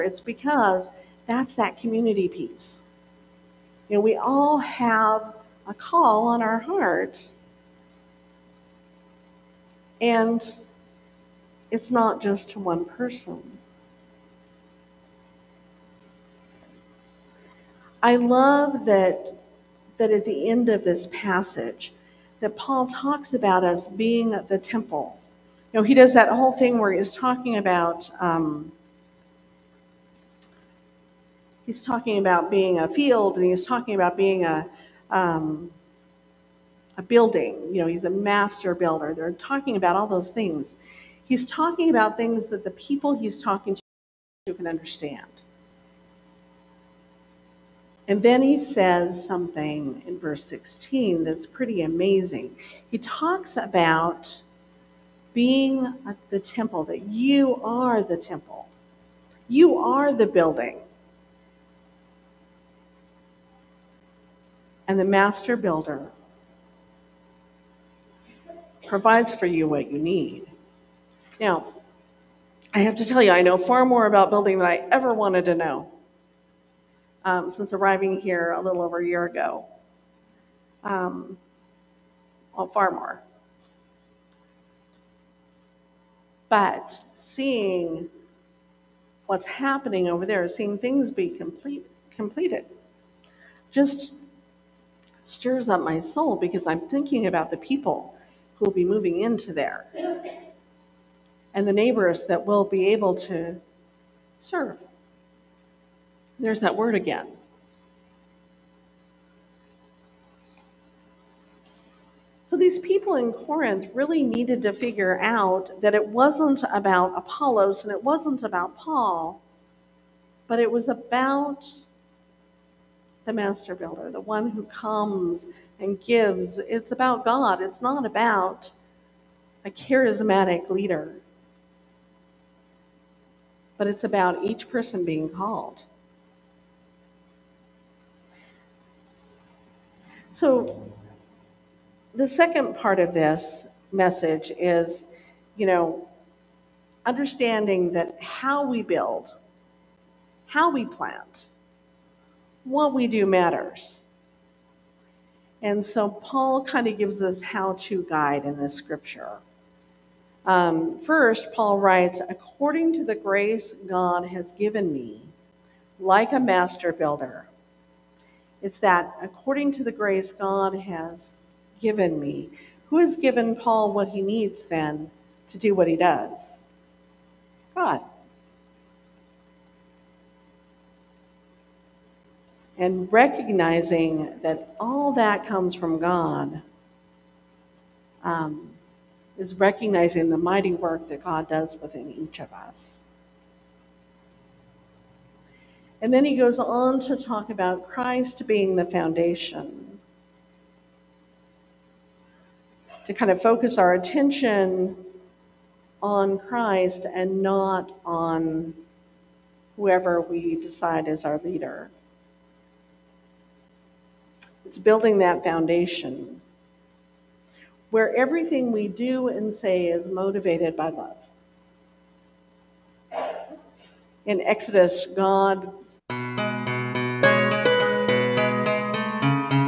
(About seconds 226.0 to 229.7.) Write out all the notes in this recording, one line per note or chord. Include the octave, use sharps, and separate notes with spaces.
B2
G#3
B2
B2
G#3 C#5
G#3
B4
G#3
B2 B4
G#3
G#3
A3
C#3
C#3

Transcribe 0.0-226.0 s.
It's because that's that community piece. You know, we all have a call on our hearts. And it's not just to one person. I love that, that at the end of this passage, that Paul talks about us being the temple. You know, he does that whole thing where he's talking about um, he's talking about being a field, and he's talking about being a um, a building. You know, he's a master builder. They're talking about all those things. He's talking about things that the people he's talking to can understand. And then he says something in verse 16 that's pretty amazing. He talks about being the temple, that you are the temple, you are the building. And the master builder provides for you what you need. Now, I have to tell you, I know far more about building than I ever wanted to know um, since arriving here a little over a year ago. Um, well, far more. But seeing what's happening over there, seeing things be complete, completed, just stirs up my soul because I'm thinking about the people who will be moving into there and the neighbors that will be able to serve. There's that word again. So these people in Corinth really needed to figure out that it wasn't about Apollos and it wasn't about Paul, but it was about the master builder, the one who comes and gives. It's about God, it's not about a charismatic leader, but it's about each person being called. So, the second part of this message is, you know, understanding that how we build, how we plant, what we do matters. And so Paul kind of gives us how to guide in this scripture. Um, first, Paul writes, according to the grace God has given me, like a master builder. It's that according to the grace God has given me. Who has given Paul what he needs then to do what he does? God. And recognizing that all that comes from God um, is recognizing the mighty work that God does within each of us. And then he goes on to talk about Christ being the foundation to kind of focus our attention on Christ and not on whoever we decide is our leader. It's building that foundation where everything we do and say is motivated by love. In Exodus, God